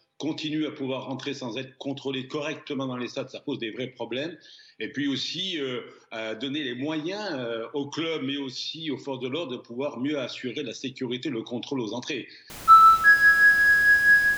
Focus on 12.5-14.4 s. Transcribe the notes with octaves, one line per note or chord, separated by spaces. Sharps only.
E6
G#6